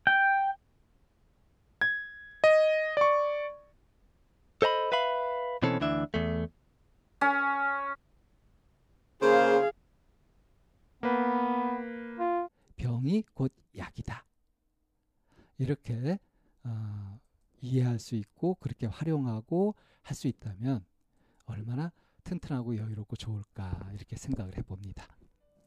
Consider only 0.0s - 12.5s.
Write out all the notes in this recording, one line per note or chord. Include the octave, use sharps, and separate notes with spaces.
G5
G#6
D#5
D5 C#6
A4 C5 D#5 A#5 B5
B4 E5 F5 B5
B2 E3 C4 C#4 A4
D2 E3 D4 E5
E2 A3
C#4
C#3 A#3 G#4 C5 F5
A#3 B3 B4
F4